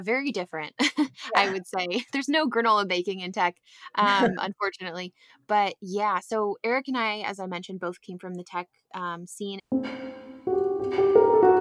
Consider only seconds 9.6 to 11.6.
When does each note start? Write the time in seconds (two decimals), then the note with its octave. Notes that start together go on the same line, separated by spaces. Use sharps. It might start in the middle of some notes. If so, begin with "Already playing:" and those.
9.72 C4
10.47 F#4
10.53 G4
10.80 G4
10.98 G4
11.15 A#4
11.34 A4
11.43 F#4